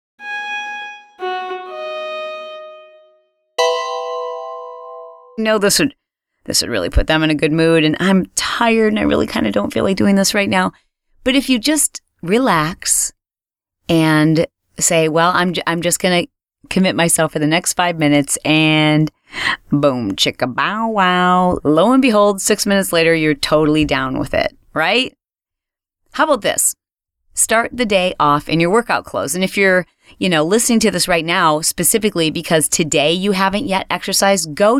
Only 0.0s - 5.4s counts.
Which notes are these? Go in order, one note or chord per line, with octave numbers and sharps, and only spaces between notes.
G#5
F#4
D#5
B4 E5 G5 B5 C6